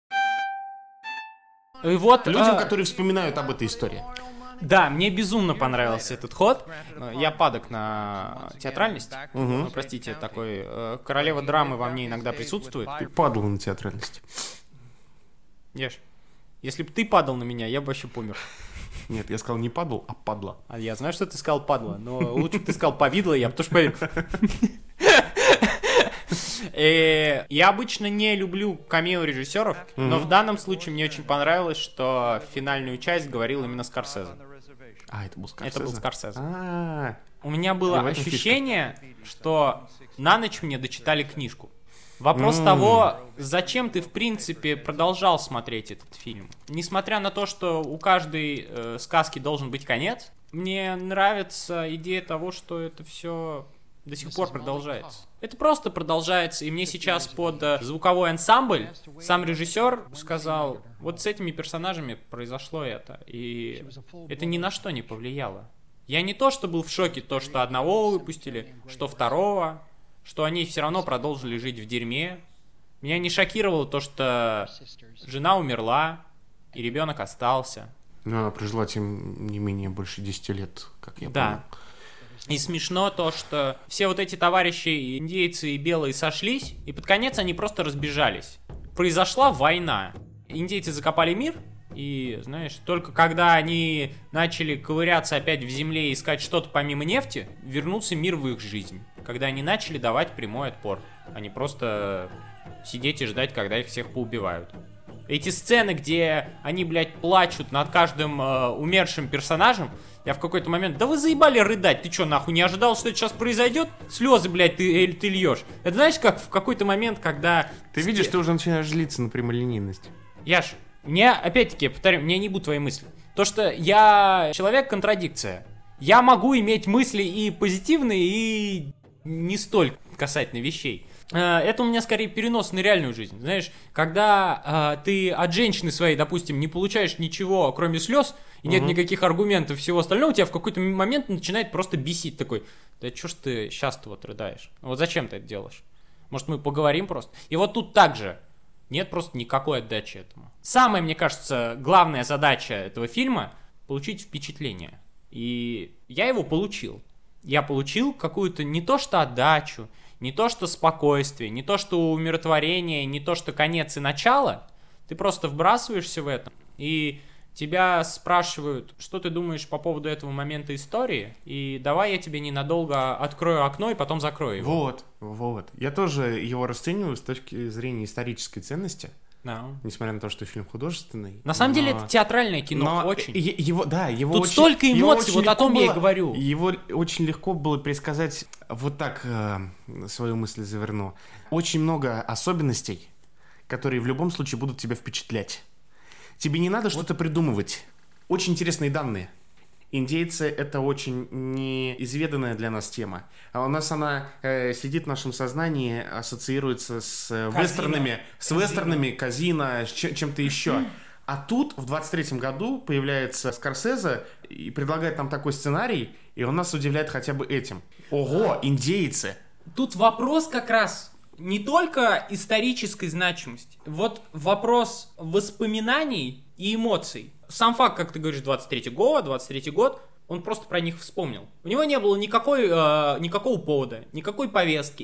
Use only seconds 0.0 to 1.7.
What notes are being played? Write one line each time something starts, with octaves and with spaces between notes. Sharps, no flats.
G5
A5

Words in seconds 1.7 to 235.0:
И вот, Людям, э, которые вспоминают об этой истории. Да, мне безумно понравился этот ход. Э, Я падок на театральность. Ну, простите, такой э, королева драмы во мне иногда присутствует. Ты падал на театральность. Ешь. Если бы ты падал на меня, я бы вообще помер. Нет, я сказал не падал, а падла. А я знаю, что ты сказал падла, но лучше бы ты сказал повидло, я бы тоже поверил. Э, Я обычно не люблю камео режиссеров, но в данном случае мне очень понравилось, что финальную часть говорил именно Скорсезе. А, это был Скорсезе? Это был Скорсезе. А, У меня было фишка. ощущение, что на ночь мне дочитали книжку. Вопрос М. того, зачем ты, в принципе, продолжал смотреть этот фильм. Несмотря на то, что у каждой э, сказки должен быть конец, мне нравится идея того, что это все до сих пор продолжается. Это просто продолжается, и мне сейчас под э, звуковой ансамбль сам режиссер сказал, вот с этими персонажами произошло это, и это ни на что не повлияло. Я не то, что был в шоке, то, что одного выпустили, что второго, что они все равно продолжили жить в дерьме. Меня не шокировало то, что жена умерла, и ребенок остался. ну, она прожила, тем не менее, больше 10 лет, как я Да. понял. И смешно то, что все вот эти товарищи, индейцы и белые, сошлись, и под конец они просто разбежались. Произошла война. Индейцы закопали мир, и, знаешь, только когда они начали ковыряться опять в земле и искать что-то помимо нефти, вернулся мир в их жизнь. Когда они начали давать прямой отпор, а не просто сидеть и ждать, когда их всех поубивают. Эти сцены, где они, блядь, плачут над каждым э, умершим персонажем, я в какой-то момент, да вы заебали рыдать, ты чё, нахуй, не ожидал, что это сейчас произойдет? Слезы, блядь, ты, э, ты льешь. Это знаешь, как в какой-то момент, когда... Ты видишь, ты уже начинаешь злиться на прямолинейность. Яш, мне, опять-таки, повторю, мне не будут твои мысли. То, что я человек-контрадикция. Я могу иметь мысли и позитивные, и не столь касательно вещей. Э, Это у меня скорее перенос на реальную жизнь. Знаешь, когда э, ты от женщины своей, допустим, не получаешь ничего, кроме слез, и нет никаких аргументов всего остального, тебя в какой-то момент начинает просто бесить такой. Да чё ж ты сейчас-то вот рыдаешь? Вот зачем ты это делаешь? Может, мы поговорим просто? И вот тут также нет просто никакой отдачи этому. Самая, мне кажется, главная задача этого фильма— получить впечатление. И я его получил. Я получил какую-то не то что отдачу, не то что спокойствие, не то что умиротворение, не то что конец и начало. Ты просто вбрасываешься в это, и тебя спрашивают, что ты думаешь по поводу этого момента истории, и давай я тебе ненадолго открою окно и потом закрою его. Вот, вот. Я тоже его расцениваю с точки зрения исторической ценности, Да. несмотря на то, что фильм художественный. На самом деле но- это театральное кино, но очень. его, да, его Тут очень- столько эмоций, вот о том я и было- говорю. Его очень легко было предсказать, вот так э, свою мысль заверну. Очень много особенностей, которые в любом случае будут тебя впечатлять. Тебе не надо что-то придумывать. Очень интересные данные. Индейцы— это очень неизведанная для нас тема. А у нас она э, сидит в нашем сознании, ассоциируется с Казино. вестернами, с вестернами, казино, с чем- чем-то еще. А тут в 23-м году появляется Скорсезе и предлагает нам такой сценарий, и он нас удивляет хотя бы этим. Ого, индейцы! Тут вопрос как раз не только исторической значимости. Вот вопрос воспоминаний и эмоций. Сам факт, как ты говоришь, 23 год, 23 год, он просто про них вспомнил. У него не было никакой, э, никакого повода, никакой повестки.